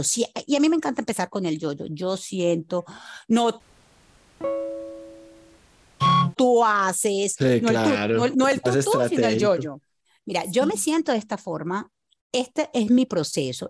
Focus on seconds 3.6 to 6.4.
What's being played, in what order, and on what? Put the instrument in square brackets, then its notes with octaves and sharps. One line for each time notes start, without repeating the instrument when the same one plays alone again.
[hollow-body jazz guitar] E4 C#5
[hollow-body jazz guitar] C#3 F3 [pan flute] C#6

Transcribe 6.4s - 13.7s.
tú haces, no, el tú, no, el tú, sino el yo-yo. Mira, yo me siento de esta forma, este es mi proceso,